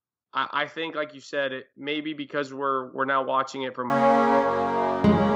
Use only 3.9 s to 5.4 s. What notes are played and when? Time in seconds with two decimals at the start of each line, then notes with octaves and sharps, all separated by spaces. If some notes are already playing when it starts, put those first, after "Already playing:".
Already playing: C#3 A#3 C#4
4.41 F#2 C#3 A#3
5.03 C#3 G#3 A#3 C#4